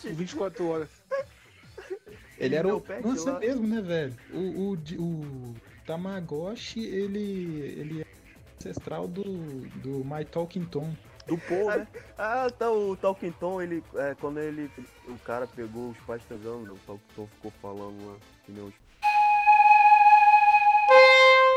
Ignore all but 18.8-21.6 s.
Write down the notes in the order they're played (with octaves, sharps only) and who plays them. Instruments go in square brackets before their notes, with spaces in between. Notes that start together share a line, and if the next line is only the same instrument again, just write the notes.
[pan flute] G#5
[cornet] C5